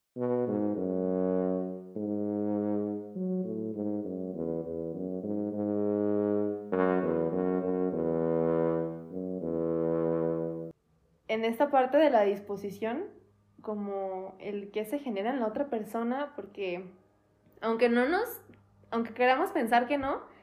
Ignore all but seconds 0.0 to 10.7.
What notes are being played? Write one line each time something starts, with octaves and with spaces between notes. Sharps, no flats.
B2
G#2
F#2
G#2
F#3
A2
G#2
F#2
E2
E2
F#2
G#2
G#2
F#2
E2
F#2
F#2
E2
F#2
E2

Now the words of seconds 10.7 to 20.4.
en esta parte de la disposición, como el que se genera en la otra persona, porque aunque no nos, aunque queramos pensar que no,